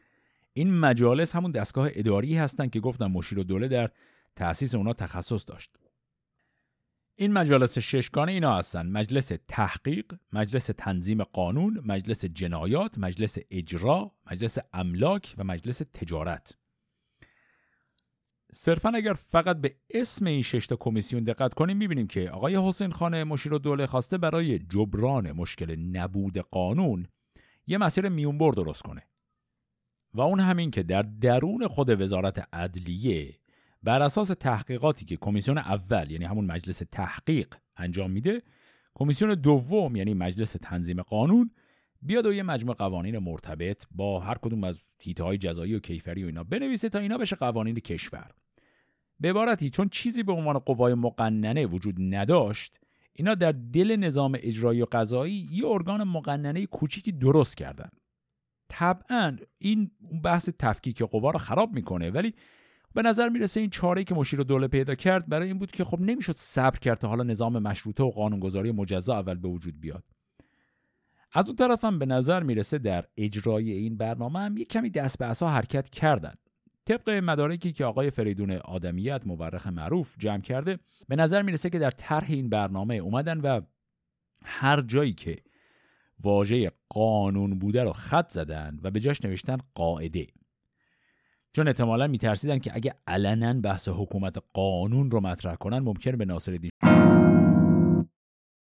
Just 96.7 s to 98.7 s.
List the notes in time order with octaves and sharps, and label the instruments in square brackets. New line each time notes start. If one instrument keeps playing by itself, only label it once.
[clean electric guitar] E2 G2 A#2 F3 D#4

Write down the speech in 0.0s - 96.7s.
این مجالس همون دستگاه اداری هستن که گفتم مشیر و دوله در تأسیس اونا تخصص داشت. این مجالس ششگانه اینا هستن. مجلس تحقیق، مجلس تنظیم قانون، مجلس جنایات، مجلس اجرا، مجلس املاک و مجلس تجارت. صرفا اگر فقط به اسم این ششتا کمیسیون دقت کنیم می‌بینیم که آقای حسین خانه مشیر دوله خواسته برای جبران مشکل نبود قانون یه مسیر میونبر درست کنه. و اون همین که در درون خود وزارت عدلیه بر اساس تحقیقاتی که کمیسیون اول یعنی همون مجلس تحقیق انجام میده کمیسیون دوم یعنی مجلس تنظیم قانون بیاد و یه مجموع قوانین مرتبط با هر کدوم از تیته های جزایی و کیفری و اینا بنویسه تا اینا بشه قوانین کشور. به عبارتی چون چیزی به عنوان قوای مقننه وجود نداشت اینا در دل نظام اجرایی و قضایی یه ارگان مقننه کوچیکی درست کردن. طبعا این بحث تفکیک قوا رو خراب می‌کنه ولی به نظر می‌رسه این چاره که مشیر دوله پیدا کرد برای این بود که خب نمی‌شد صبر کرد تا حالا نظام مشروطه و قانونگذاری مجزا اول به وجود بیاد. از اون طرف هم به نظر می‌رسه در اجرای این برنامه هم یک کمی دست به عصا حرکت کردن. طبق مدارکی که آقای فریدون آدمیت مورخ معروف جمع کرده به نظر می‌رسه که در طرح این برنامه اومدن و هر جایی که واژه قانون بوده رو خط زدن و به جاش نوشتن قاعده. چون احتمالا میترسیدن که اگه علنا بحث حکومت قانون رو مطرح کنن ممکنه به ناصرالدین